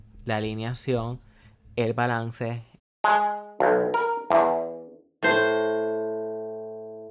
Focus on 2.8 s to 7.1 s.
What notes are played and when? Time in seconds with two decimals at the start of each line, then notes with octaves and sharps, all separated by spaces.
3.04 G#3
3.60 B1
3.94 A#4
4.30 E2
5.23 A2 C5